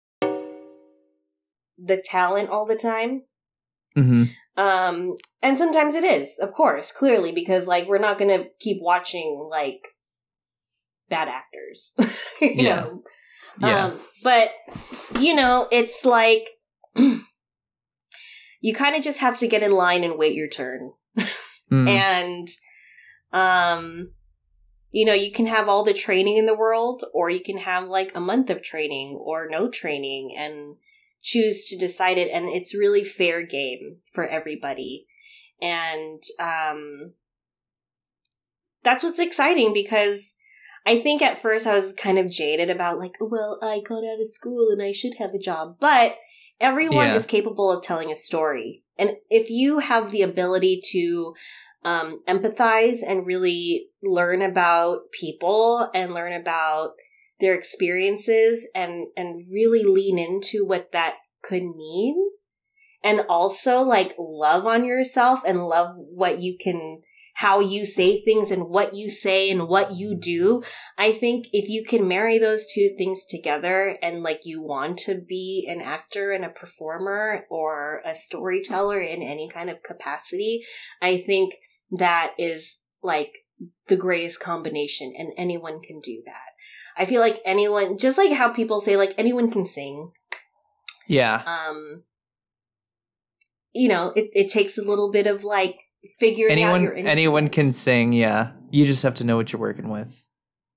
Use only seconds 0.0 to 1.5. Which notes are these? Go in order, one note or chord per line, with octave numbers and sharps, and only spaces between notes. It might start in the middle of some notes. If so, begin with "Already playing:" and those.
D#4 G4 B4 C#5 F#5